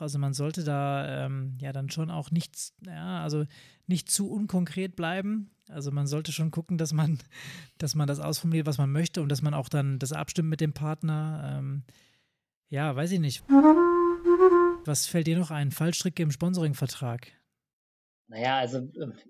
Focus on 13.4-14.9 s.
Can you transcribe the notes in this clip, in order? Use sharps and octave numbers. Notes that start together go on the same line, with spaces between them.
C#4
D#4
F4
F4
F#4
F4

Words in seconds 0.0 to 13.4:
Also man sollte da ähm, ja dann schon auch nichts, ja, also nicht zu unkonkret bleiben. Also man sollte schon gucken, dass man, dass man das ausformuliert, was man möchte und dass man auch dann das abstimmt mit dem Partner. Ähm, ja, weiß ich nicht.